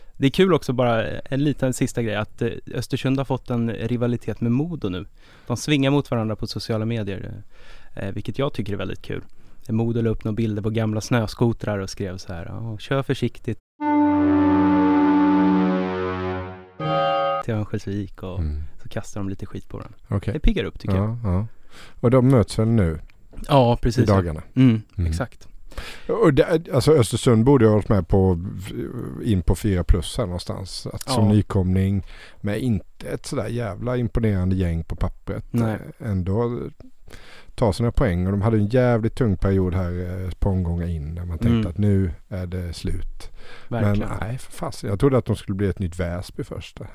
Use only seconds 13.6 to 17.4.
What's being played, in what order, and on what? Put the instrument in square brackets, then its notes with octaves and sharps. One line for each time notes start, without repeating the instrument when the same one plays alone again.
[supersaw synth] F#2 [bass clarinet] D4
[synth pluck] D#3 [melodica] G#4 [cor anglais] C#5 [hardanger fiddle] F5 G5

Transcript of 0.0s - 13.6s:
det är kul också bara, en liten sista grej, att eh, Östersund har fått en rivalitet med Modo nu. De svingar mot varandra på sociala medier, eh, vilket jag tycker är väldigt kul. Modo la upp några bilder på gamla snöskotrar och skrev så här, "Ja, kör försiktigt